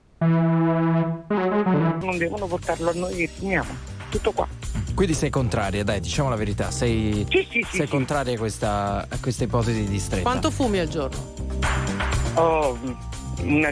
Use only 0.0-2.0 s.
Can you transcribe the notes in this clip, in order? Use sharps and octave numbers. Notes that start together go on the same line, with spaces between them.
E3
G#3
F#3
G#3
F#3
D3
E3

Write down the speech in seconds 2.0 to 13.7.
non devono portarlo a noi che fumiamo? Tutto qua. Quindi sei contraria, dai, diciamo la verità, sei, sì, sì, sì, sei contraria a questa, a questa, ipotesi di stretta. Quanto fumi al giorno? Oh, una